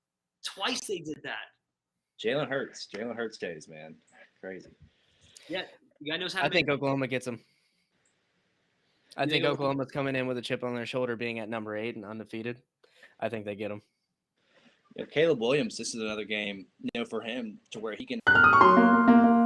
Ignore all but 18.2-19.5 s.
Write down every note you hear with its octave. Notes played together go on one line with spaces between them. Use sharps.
F#6
F6
D#6
C#6
F#3 C6
A#3
A#3
A#3
A#3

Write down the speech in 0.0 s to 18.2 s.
Twice they did that. Jalen Hurts. Jalen Hurts days, man. Crazy. Yeah. You guy knows how I think Oklahoma gets them. I think Oklahoma's coming in with a chip on their shoulder, being at number eight and undefeated. I think they get them. Yeah, Caleb Williams, this is another game, you know, for him to where he can